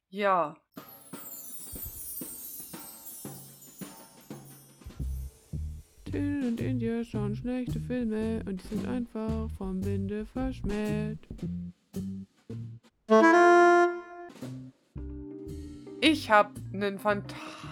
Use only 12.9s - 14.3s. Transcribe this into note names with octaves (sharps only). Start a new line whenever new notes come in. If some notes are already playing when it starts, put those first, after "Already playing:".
A3
E4
F4